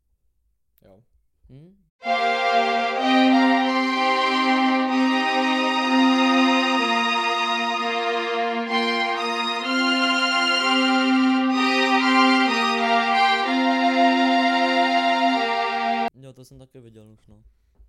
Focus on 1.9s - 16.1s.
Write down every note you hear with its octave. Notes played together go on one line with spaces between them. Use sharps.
A#3 G4 C5 F5
C4 G4 D#5 G5
F5 A#5
G5 C6
C4 D#4 G4
C4 D#4 G4 A#5 D#6
C4 F4
A#3 F4
A#3 F4
A#3 F4 G5 C6
A#5 D#6
C4 F4 C6 F6
C4 G4
C4 G4 A#5 D#6
C6 F6
A#3 G4 A#5 D#6
F5 A#5
G5 C6
C4 F4 F5 A#5
C4 F4
A#3 G4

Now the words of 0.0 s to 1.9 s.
Jo. Hm?